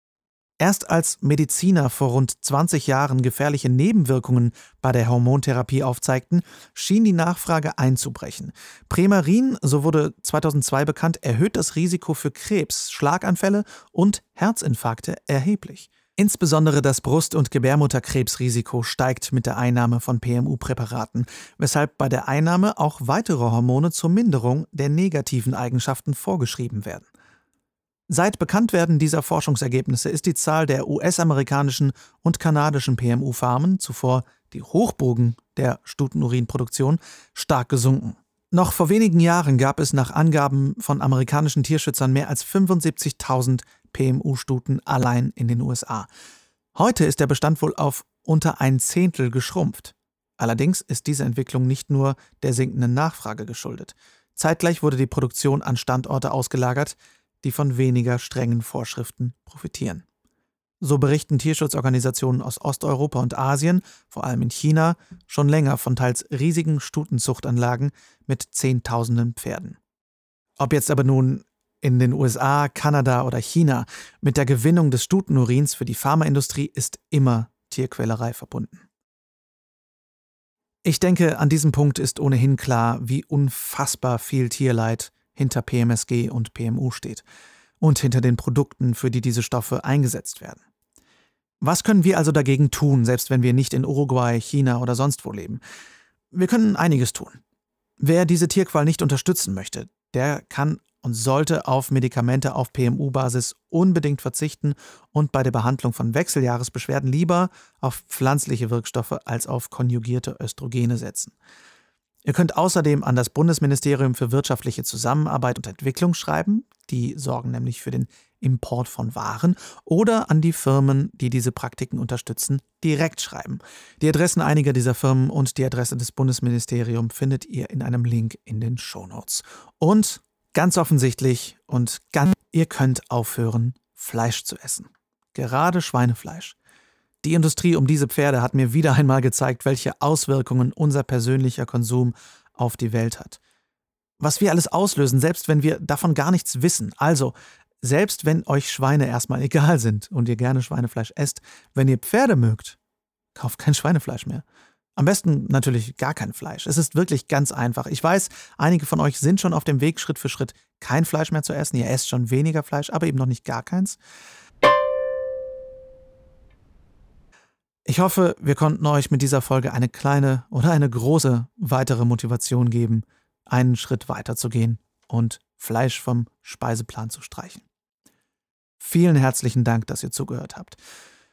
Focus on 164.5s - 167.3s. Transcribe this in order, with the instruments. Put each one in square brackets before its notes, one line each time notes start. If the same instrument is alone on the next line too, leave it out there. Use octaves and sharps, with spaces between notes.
[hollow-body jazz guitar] C5 D5 C6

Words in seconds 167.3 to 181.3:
Ich hoffe, wir konnten euch mit dieser Folge eine kleine oder eine große weitere Motivation geben, einen Schritt weiter zu gehen und Fleisch vom Speiseplan zu streichen. Vielen herzlichen Dank, dass ihr zugehört habt.